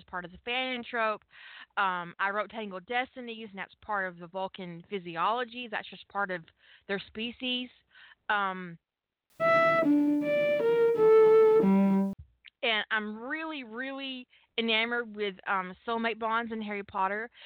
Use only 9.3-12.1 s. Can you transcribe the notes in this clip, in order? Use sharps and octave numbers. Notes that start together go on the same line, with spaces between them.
E5
D4
D5
A#4
A4
G3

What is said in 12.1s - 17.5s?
and I'm really, really enamored with um soulmate bonds and Harry Potter.